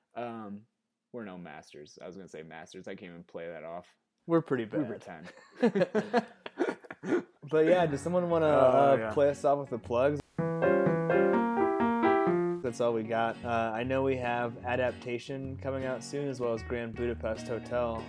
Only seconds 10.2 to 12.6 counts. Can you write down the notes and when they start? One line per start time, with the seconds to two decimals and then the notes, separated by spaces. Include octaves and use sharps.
10.38 E3
10.62 G3 C#4 F4 C5
10.86 E3
11.10 G3 C#4 F4 C5
11.33 A#3
11.57 E4 G4
11.80 A#3
12.03 E4 G4
12.27 F3